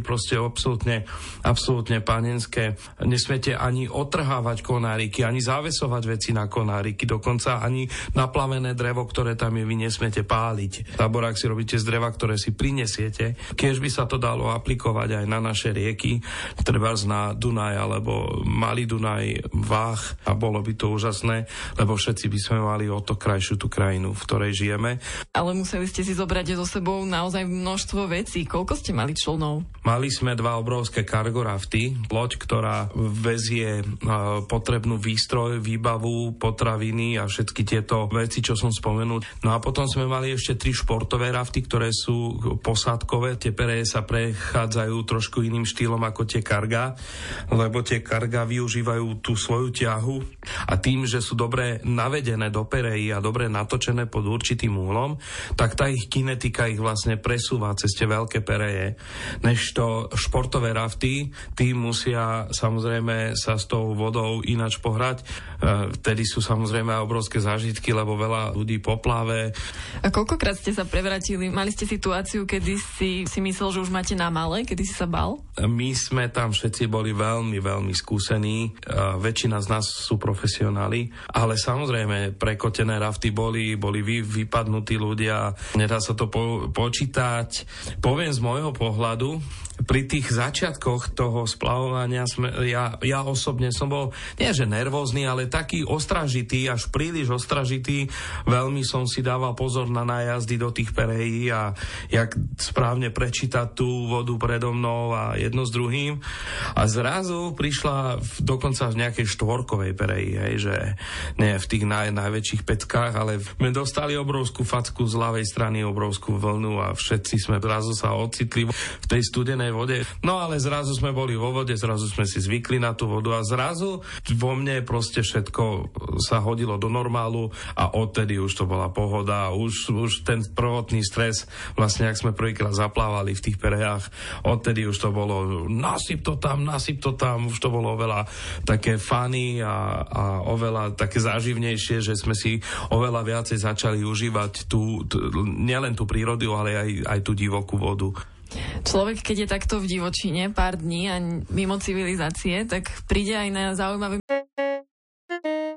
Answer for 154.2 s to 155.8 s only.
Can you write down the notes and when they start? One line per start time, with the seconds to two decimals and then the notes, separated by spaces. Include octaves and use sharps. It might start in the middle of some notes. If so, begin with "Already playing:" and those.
154.30 C#4
154.58 C#4
155.30 F4
155.45 D#4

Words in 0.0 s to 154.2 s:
proste absolútne, absolútne panenské. Nesmiete ani otrhávať konáriky, ani zavesovať veci na konáriky, dokonca ani naplavené drevo, ktoré tam je, vy nesmiete páliť. Taborák si robíte z dreva, ktoré si prinesiete. Keď by sa to dalo aplikovať aj na naše rieky, treba na Dunaj alebo Malý Dunaj, Váh a bolo by to úžasné, lebo všetci by sme mali o to krajšiu tú krajinu, v ktorej žijeme. Ale museli ste si zobrať so sebou naozaj množstvo vecí. Koľko ste mali člnov? Mali sme dva obrovské cargo rafty, loď, ktorá vezie potrebnú výstroj, výbavu, potraviny a všetky tieto veci, čo som spomenul. No a potom sme mali ešte tri športové rafty, ktoré sú posádkové. Tie pereje sa prechádzajú trošku iným štýlom ako tie karga, lebo tie karga využívajú tú svoju ťahu a tým, že sú dobre navedené do perejí a dobre natočené pod určitým úhlom, tak tá ich kinetika ich vlastne presúva cez tie veľké pereje. Než to športové rafty, tí musia samozrejme sa s tou vodou inač pohrať. E, vtedy sú samozrejme obrovské zážitky, lebo veľa ľudí poplave. A koľkokrát ste sa prevratili? Mali ste situáciu, kedy si si myslel, že už máte na malé, kedy si sa bal? My sme tam všetci boli veľmi, veľmi skúsení. E, väčšina z nás sú profesionáli, ale samozrejme prekotené rafty boli, boli vy, vypadnutí ľudia, nedá sa to po, počítať. Poviem z môjho pohľadu, pri tých začiatkoch toho splavovania sme, ja, ja osobne som bol, nie že nervózny, ale taký ostražitý, až príliš ostražitý. Veľmi som si dával pozor na nájazdy do tých perejí a jak správne prečítať tú vodu predo mnou a jedno s druhým. A zrazu prišla v, dokonca v nejakej štvorkovej pereji, hej, že nie v tých naj, najväčších peckách, ale sme dostali obrovskú facku z ľavej strany, obrovskú vlnu a všetci sme zrazu sa ocitli v tej studenej vode. No ale zrazu sme boli vo vode, zrazu sme si zvykli na tú vodu a zrazu vo mne proste všetko sa hodilo do normálu a odtedy už to bola pohoda. Už, už ten prvotný stres, vlastne ak sme prvýkrát zaplávali v tých perejach, odtedy už to bolo nasyp to tam, nasyp to tam, už to bolo oveľa také fany a, a oveľa také záživnejšie, že sme si oveľa viacej začali užívať tú, tú nielen tú prírodu, ale aj, aj tú divokú vodu. Človek, keď je takto v divočine pár dní a mimo civilizácie, tak príde aj na zaujímavé